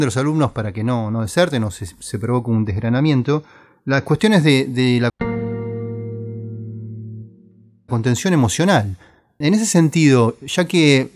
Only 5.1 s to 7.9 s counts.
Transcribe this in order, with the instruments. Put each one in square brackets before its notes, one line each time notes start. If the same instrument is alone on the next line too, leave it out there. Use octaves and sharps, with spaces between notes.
[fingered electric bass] A2 F#3 [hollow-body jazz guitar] A#3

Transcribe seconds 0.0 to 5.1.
los alumnos para que no, no deserten o se, provoque un desgranamiento, las cuestiones de, la